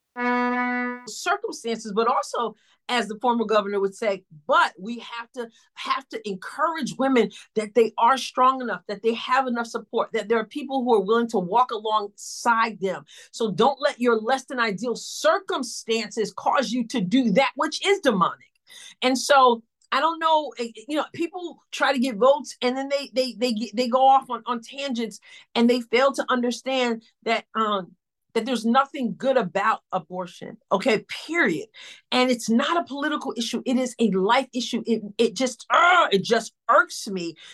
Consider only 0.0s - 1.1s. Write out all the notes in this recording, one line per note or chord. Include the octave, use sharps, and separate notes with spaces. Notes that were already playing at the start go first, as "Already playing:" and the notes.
B3
B3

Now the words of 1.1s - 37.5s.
circumstances, but also as the former governor would say but we have to have to encourage women that they are strong enough that they have enough support that there are people who are willing to walk alongside them so don't let your less than ideal circumstances cause you to do that which is demonic and so I don't know. Eh, eh, you know, people try to get votes, and then they they they they go off on on tangents, and they fail to understand that um that there's nothing good about abortion. Okay, period. And it's not a political issue. It is a life issue. It it just uh, it just irks me